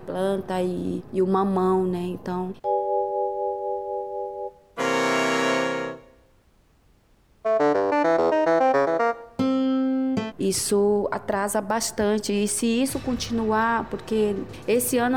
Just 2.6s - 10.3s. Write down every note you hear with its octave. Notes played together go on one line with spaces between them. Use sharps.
G4 B4 D5 G#5
C3 E3 A#3 C4 A#4 C#5
A3
D3
G2
D4
E3
E2
D#4
E3
C4
C#3
E3
A#3
C4
A3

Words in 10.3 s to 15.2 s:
isso atrasa bastante. E se isso continuar, porque esse ano